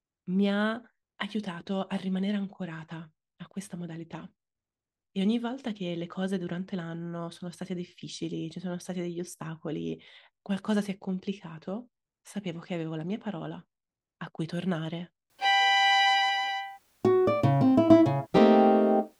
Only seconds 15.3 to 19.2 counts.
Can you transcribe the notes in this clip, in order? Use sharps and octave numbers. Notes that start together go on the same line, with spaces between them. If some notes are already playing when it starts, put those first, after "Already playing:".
G5 B5
F#4
D5
C#3
C4
E4
E4
C#3
A3 A#3 C4 D#4 G4 E5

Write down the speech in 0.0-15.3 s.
mi ha aiutato a rimanere ancorata a questa modalità. E ogni volta che le cose durante l'anno sono state difficili, ci sono stati degli ostacoli, qualcosa si è complicato, sapevo che avevo la mia parola a cui tornare,